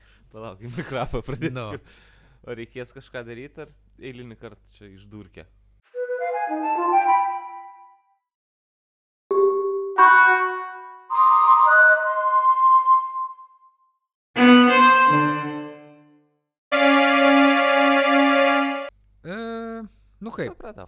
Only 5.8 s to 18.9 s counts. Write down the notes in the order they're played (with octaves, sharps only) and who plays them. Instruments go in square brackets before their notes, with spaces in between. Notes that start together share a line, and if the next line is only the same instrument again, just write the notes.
[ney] B4
B4
F5
G#5
D#4
A5
F4
G5
B5
[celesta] G4
[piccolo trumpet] F#4 [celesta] B5 C#6 G6
[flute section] A#5 C6 D6 D#6
D#5 F#6
C6
[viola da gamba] B3
C5
D3
[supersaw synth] C#4 D5 F5 B6 C7 D#7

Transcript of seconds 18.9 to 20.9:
E, nu kaip, Supratau.